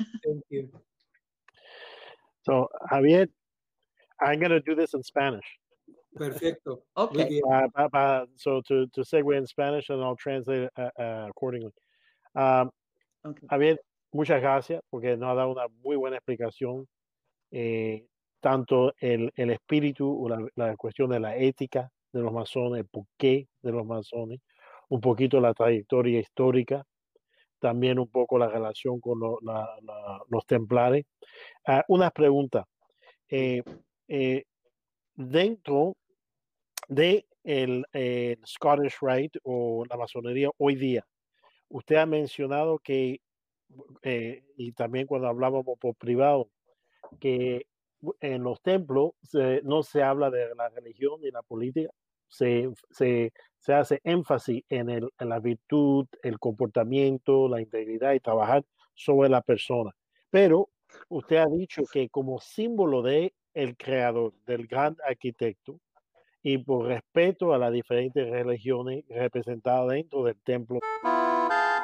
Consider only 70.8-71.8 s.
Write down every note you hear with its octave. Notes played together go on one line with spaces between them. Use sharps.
A4
B3 E4 F4
G#4 F5 A5 G6